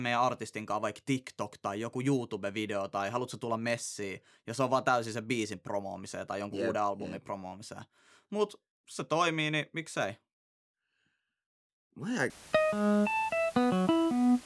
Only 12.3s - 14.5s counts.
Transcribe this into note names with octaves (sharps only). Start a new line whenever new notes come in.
D#5
G#3
A5
E5
B3
F#3
E4
B3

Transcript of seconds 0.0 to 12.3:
meidän artistin kanssa vaikka TikTok tai joku YouTube-video tai haluatko tulla messiin. Ja se on vaan täysin se biisin promoomiseen tai jonkun Jep, uuden albumin jep. promoomiseen. Mutta se toimii, niin miksei. Mä